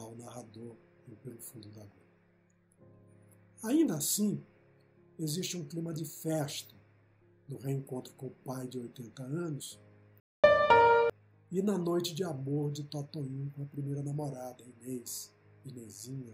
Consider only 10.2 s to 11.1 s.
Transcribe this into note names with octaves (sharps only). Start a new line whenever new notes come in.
D5
A#4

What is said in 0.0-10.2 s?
o narrador pelo fundo da agulha. Ainda assim, existe um clima de festa no reencontro com o pai de 80 anos